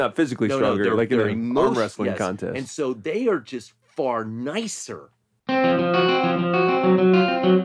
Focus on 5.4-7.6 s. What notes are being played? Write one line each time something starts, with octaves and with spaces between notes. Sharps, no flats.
C4
F3
F3
F#4
C4
F3
F3
F#4
C4
F#3
F#3
F4
C4
F#3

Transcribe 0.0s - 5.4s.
not physically No, no, stronger, they're- like in they're an emotion- arm wrestling yes. contest. And so they are just far nicer